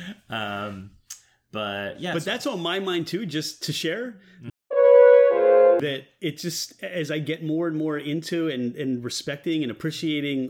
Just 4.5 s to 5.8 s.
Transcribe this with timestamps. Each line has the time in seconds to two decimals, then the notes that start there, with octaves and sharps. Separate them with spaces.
4.71 B4 C#5
5.30 A#2 F4 G#4 C5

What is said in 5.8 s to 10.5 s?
that it just as I get more and more into and, and respecting and appreciating